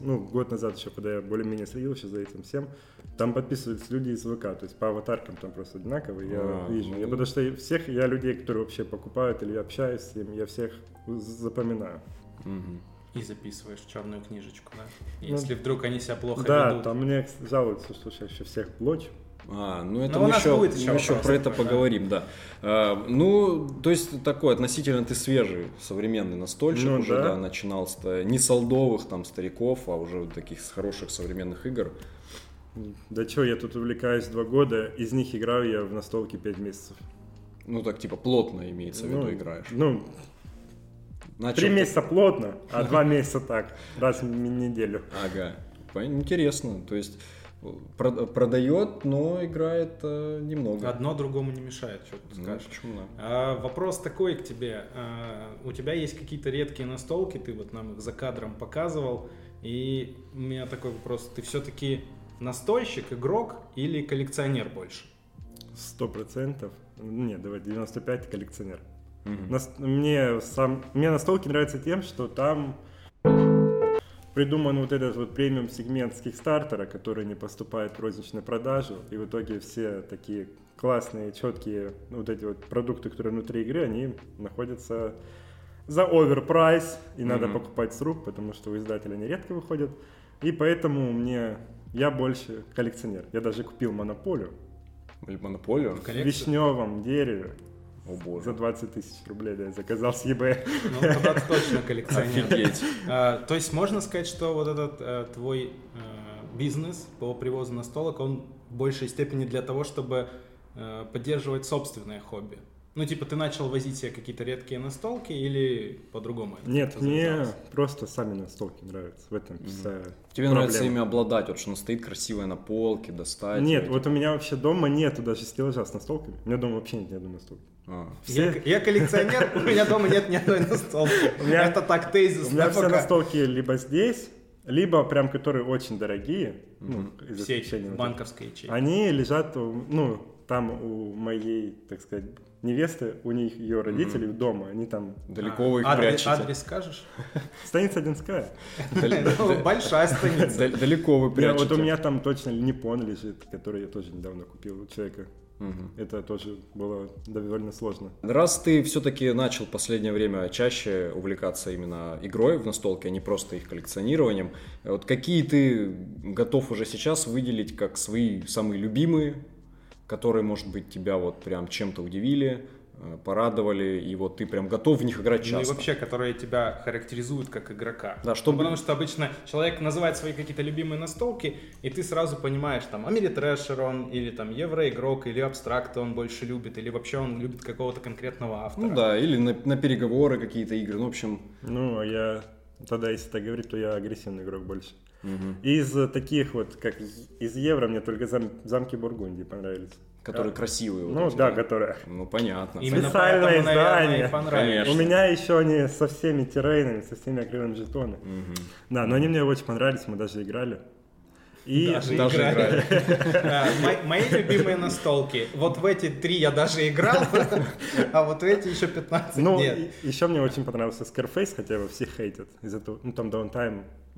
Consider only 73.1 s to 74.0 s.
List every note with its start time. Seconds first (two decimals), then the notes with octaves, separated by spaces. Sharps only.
73.25 D#3 G#3 C4 A4 B4
73.82 A4